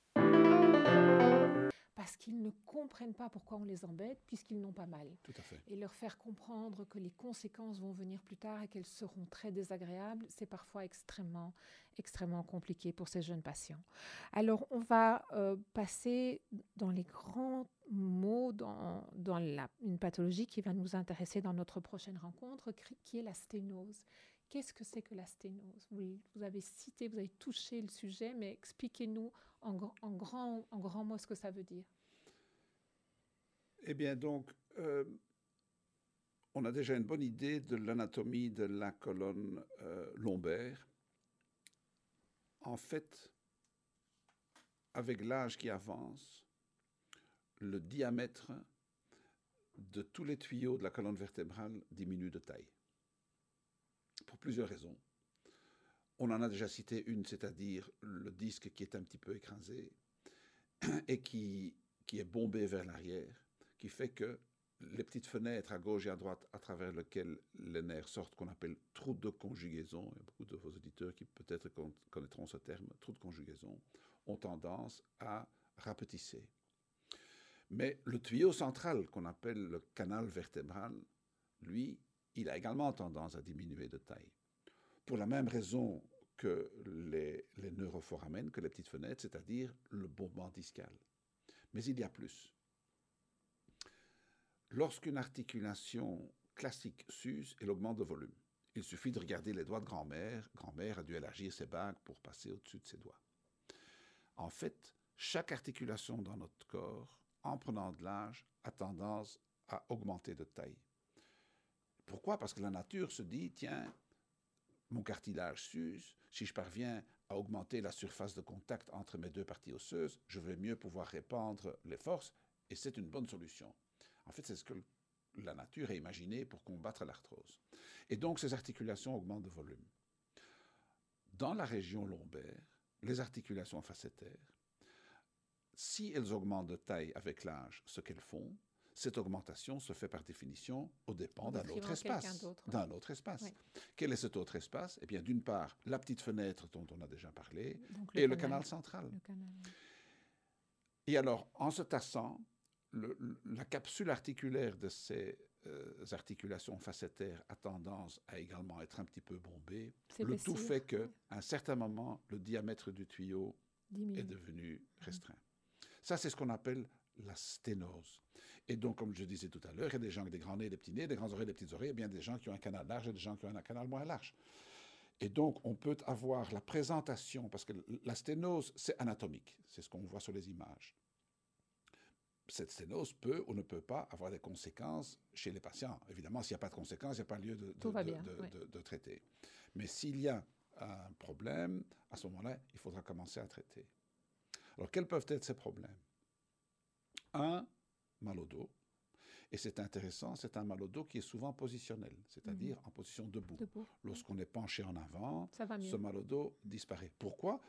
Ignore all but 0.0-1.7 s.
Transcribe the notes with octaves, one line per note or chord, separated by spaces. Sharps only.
A2 E3 G3 D4
E4
E4
F4
E4
D4
C3 F3 D4
D4
C4
B3
C4
D4
C3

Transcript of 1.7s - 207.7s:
parce qu'ils ne comprennent pas pourquoi on les embête, puisqu'ils n'ont pas mal. Tout à fait. Et leur faire comprendre que les conséquences vont venir plus tard et qu'elles seront très désagréables, c'est parfois extrêmement, extrêmement compliqué pour ces jeunes patients. Alors, on va euh, passer dans les grands mots dans, dans la, une pathologie qui va nous intéresser dans notre prochaine rencontre, qui est la sténose. Qu'est-ce que c'est que la sténose? Vous, avez cité, vous avez touché le sujet, mais expliquez-nous en, grand, en grand mot ce que ça veut dire. Eh bien, donc, euh, on a déjà une bonne idée de l'anatomie de la colonne euh, lombaire. En fait, avec l'âge qui avance, le diamètre de tous les tuyaux de la colonne vertébrale diminue de taille pour plusieurs raisons. On en a déjà cité une, c'est-à-dire le disque qui est un petit peu écrasé et qui, qui est bombé vers l'arrière, qui fait que les petites fenêtres à gauche et à droite à travers lesquelles les nerfs sortent, qu'on appelle trou de conjugaison, a beaucoup de vos auditeurs qui peut-être connaîtront ce terme, trou de conjugaison, ont tendance à rapetisser. Mais le tuyau central, qu'on appelle le canal vertébral, lui, il a également tendance à diminuer de taille. Pour la même raison que les, les que les petites fenêtres, c'est-à-dire le bombement discal. Mais il y a plus. Lorsqu'une articulation classique s'use, elle augmente de volume. Il suffit de regarder les doigts de grand-mère. Grand-mère a dû élargir ses bagues pour passer au-dessus de ses doigts. En fait, chaque articulation dans notre corps, en prenant de l'âge, a tendance à augmenter de taille. Pourquoi? Parce que la nature se dit, tiens, mon cartilage s'use, si je parviens à augmenter la surface de contact entre mes deux parties osseuses, je vais mieux pouvoir répandre les forces et c'est une bonne solution. En fait, c'est ce que la nature a imaginé pour combattre l'arthrose. Et donc, ces articulations augmentent de volume. Dans la région lombaire, les articulations facétaires, si elles augmentent de taille avec l'âge, ce qu'elles font, cette augmentation se fait par définition au dépend d'un autre espace. D'un autre espace. Quel est cet autre espace? Eh bien, d'une part, la petite fenêtre dont on a déjà parlé, et le canal central. Et alors, en se tassant, la capsule articulaire de ces euh, articulations facétaires a tendance à également être un petit peu bombée. Le tout fait qu'à un certain moment, le diamètre du tuyau est devenu restreint. Ça, c'est ce qu'on appelle la sténose. Et donc, comme je disais tout à l'heure, il y a des gens avec des grands nez, des petits nez, des grands oreilles, des petites oreilles, et bien des gens qui ont un canal large et des gens qui ont un canal moins large. Et donc, on peut avoir la présentation, parce que la sténose, c'est anatomique, c'est ce qu'on voit sur les images. Cette sténose peut ou ne peut pas avoir des conséquences chez les patients. Évidemment, s'il n'y a pas de conséquences, il n'y a pas lieu de, de, de traiter. Mais s'il y a un problème, à ce moment-là, il faudra commencer à traiter. Alors, quels peuvent être ces problèmes? Un, mal au dos. Et c'est intéressant, c'est un mal au dos qui est souvent positionnel, c'est-à-dire mhm. en position debout. Lorsqu'on est penché en avant, ce mal au dos disparaît. Pourquoi?